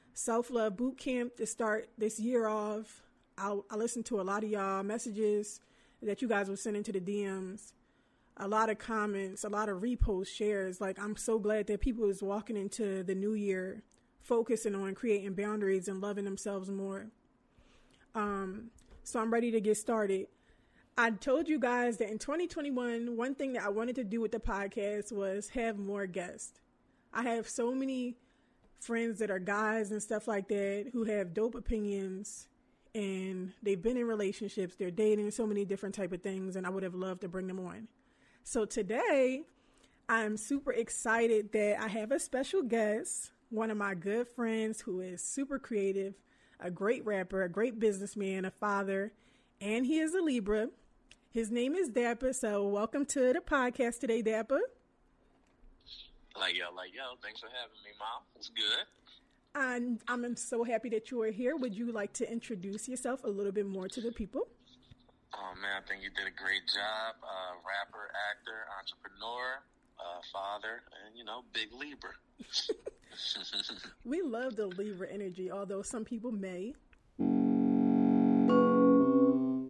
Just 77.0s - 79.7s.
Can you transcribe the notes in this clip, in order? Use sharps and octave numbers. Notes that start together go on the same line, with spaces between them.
F#1
C#4 B4
C3